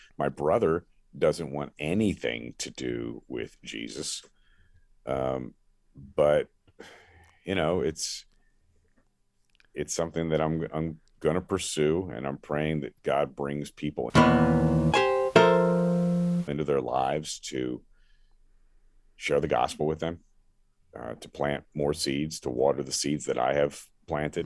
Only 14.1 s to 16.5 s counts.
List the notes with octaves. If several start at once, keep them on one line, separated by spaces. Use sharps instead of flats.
D#2 A#2 E3 B3
G4 C5 G#5
F3 A4 A#4 C5 E5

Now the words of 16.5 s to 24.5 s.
into their lives to share the gospel with them, uh, to plant more seeds, to water the seeds that I have planted.